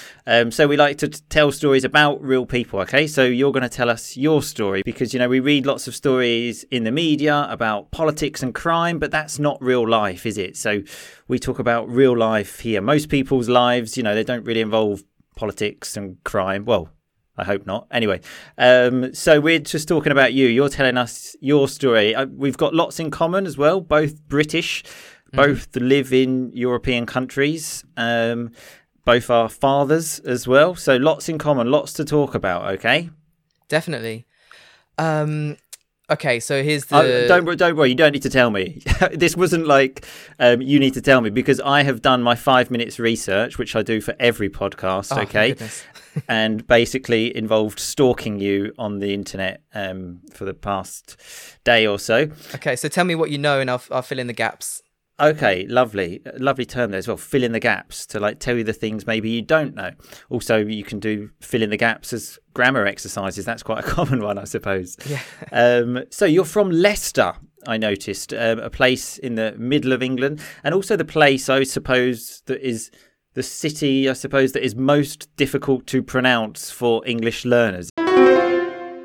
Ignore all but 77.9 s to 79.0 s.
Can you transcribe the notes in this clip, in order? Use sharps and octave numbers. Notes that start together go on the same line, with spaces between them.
E4
F#4
C4
C5
F4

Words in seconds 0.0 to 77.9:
Um, so we like to t- tell stories about real people, okay? So you're going to tell us your story because, you know, we read lots of stories in the media about politics and crime, but that's not real life, is it? So we talk about real life here. Most people's lives, you know, they don't really involve politics and crime. Well, I hope not. Anyway, um, so we're just talking about you. You're telling us your story. Uh, we've got lots in common as well. Both British, both live in European countries. Um, both are fathers as well. So lots in common. Lots to talk about. Okay. definitely. Um, okay, so here's the. Uh, don't don't worry. You don't need to tell me. this wasn't like um, you need to tell me because I have done my five minutes research, which I do for every podcast. Oh, okay. And basically involved stalking you on the internet um, for the past day or so. Okay, so tell me what you know, and I'll I'll fill in the gaps. Okay, lovely, lovely term there as well. Fill in the gaps to like tell you the things maybe you don't know. Also, you can do fill in the gaps as grammar exercises. That's quite a common one, I suppose. Yeah. Um, so you're from Leicester, I noticed, um, a place in the middle of England, and also the place I suppose that is the city I suppose that is most difficult to pronounce for English learners.